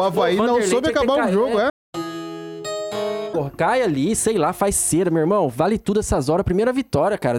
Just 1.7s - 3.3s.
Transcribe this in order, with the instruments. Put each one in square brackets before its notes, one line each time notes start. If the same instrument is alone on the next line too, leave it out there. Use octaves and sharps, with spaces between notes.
[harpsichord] E3 [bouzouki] G#4
[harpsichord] D#5
[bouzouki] D#3 A3 [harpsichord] G#3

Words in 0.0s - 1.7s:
O Havaí não Vanderlei soube acabar o cair, jogo, é.